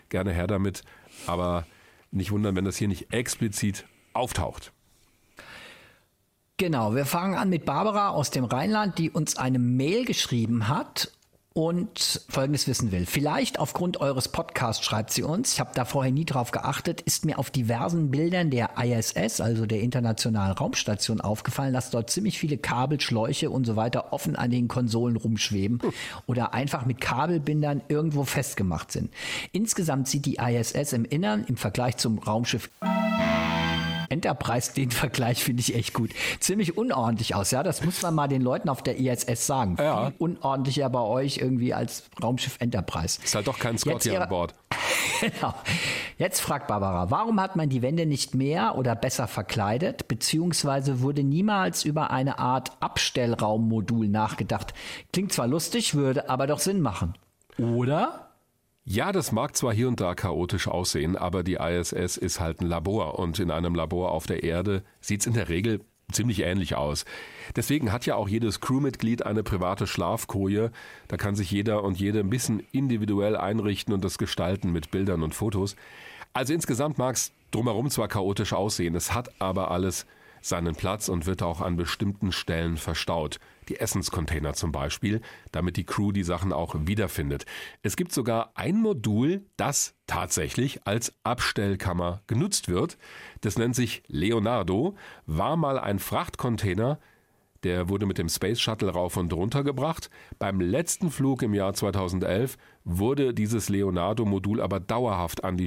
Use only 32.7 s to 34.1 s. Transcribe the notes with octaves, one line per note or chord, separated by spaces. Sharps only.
F#3 A3 E5 A#5
E2
G6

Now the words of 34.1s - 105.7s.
Enterprise, den Vergleich finde ich echt gut, ziemlich unordentlich aus. Ja, das muss man mal den Leuten auf der ISS sagen. Ja. Viel unordentlicher bei euch irgendwie als Raumschiff Enterprise. Ist halt doch kein Scott Jetzt hier ihre- an Bord. Genau. Jetzt fragt Barbara, warum hat man die Wände nicht mehr oder besser verkleidet, beziehungsweise wurde niemals über eine Art Abstellraummodul nachgedacht? Klingt zwar lustig, würde aber doch Sinn machen. Oder? Ja, das mag zwar hier und da chaotisch aussehen, aber die ISS ist halt ein Labor und in einem Labor auf der Erde sieht's in der Regel ziemlich ähnlich aus. Deswegen hat ja auch jedes Crewmitglied eine private Schlafkoje. Da kann sich jeder und jede ein bisschen individuell einrichten und das gestalten mit Bildern und Fotos. Also insgesamt mag's drumherum zwar chaotisch aussehen, es hat aber alles seinen Platz und wird auch an bestimmten Stellen verstaut. Die Essenscontainer zum Beispiel, damit die Crew die Sachen auch wiederfindet. Es gibt sogar ein Modul, das tatsächlich als Abstellkammer genutzt wird. Das nennt sich Leonardo, war mal ein Frachtcontainer, der wurde mit dem Space Shuttle rauf und runter gebracht. Beim letzten Flug im Jahr 2011 wurde dieses Leonardo-Modul aber dauerhaft an die